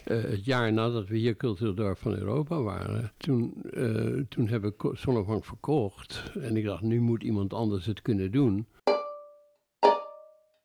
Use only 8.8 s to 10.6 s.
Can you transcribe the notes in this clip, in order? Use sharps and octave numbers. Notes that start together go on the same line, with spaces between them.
D5
D5 D#5 A#5